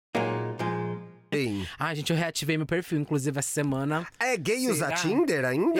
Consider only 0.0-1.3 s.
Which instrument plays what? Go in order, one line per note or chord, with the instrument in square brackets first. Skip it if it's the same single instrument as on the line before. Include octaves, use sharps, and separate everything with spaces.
[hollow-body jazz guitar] A#2 G#3 D#4 [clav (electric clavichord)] F#3 A#3
[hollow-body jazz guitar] A#2 F3 G#3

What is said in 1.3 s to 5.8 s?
Sim. Ah, gente, eu reativei meu perfil, inclusive, essa semana. É gay usar? Tinder ainda?